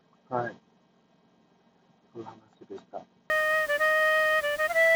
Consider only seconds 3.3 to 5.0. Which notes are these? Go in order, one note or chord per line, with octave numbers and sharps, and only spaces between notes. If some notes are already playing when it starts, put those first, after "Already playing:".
Already playing: D#5
D5
D#5
D5
D#5
F5
E5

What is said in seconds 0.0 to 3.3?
はい。そんな話でした。